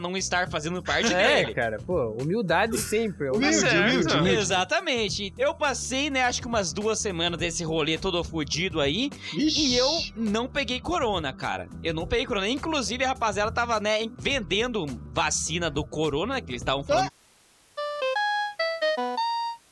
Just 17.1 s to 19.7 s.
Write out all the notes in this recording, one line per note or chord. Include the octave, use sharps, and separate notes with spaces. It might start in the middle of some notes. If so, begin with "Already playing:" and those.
D5
C5
G#5
E5
D#5
B3
A#5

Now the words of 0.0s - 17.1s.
não estar fazendo parte É, dele? cara, pô, humildade sempre. Humilde, certo. humilde, humilde. Exatamente. Eu passei, né, acho que umas duas semanas desse rolê todo fudido aí. Vixe. E eu não peguei corona, cara. Eu não peguei corona. Inclusive, a rapaziada tava, né, vendendo vacina do corona, que eles estavam falando